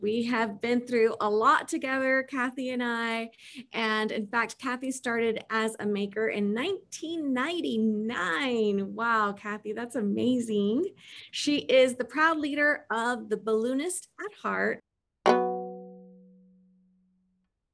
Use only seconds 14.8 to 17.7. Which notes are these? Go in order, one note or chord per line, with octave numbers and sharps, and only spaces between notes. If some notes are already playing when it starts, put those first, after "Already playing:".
F#3 A#3 B3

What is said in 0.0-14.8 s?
We have been through a lot together, Kathy and I. And in fact, Kathy started as a maker in 1999. Wow, Kathy, that's amazing. She is the proud leader of the Balloonist at Heart.